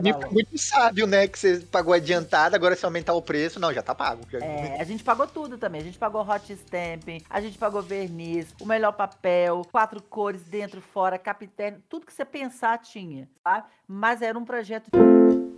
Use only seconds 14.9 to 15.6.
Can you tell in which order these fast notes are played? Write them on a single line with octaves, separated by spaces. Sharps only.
F4 C4 A3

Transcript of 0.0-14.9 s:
valor. foi muito sábio, né? Que você pagou adiantado, agora se aumentar o preço, não, já tá pago. Já- É, a gente pagou tudo também. A gente pagou hot stamping, a gente pagou verniz, o melhor papel, quatro cores dentro, fora, capitélio, tudo que você pensar tinha, tá? Mas era um projeto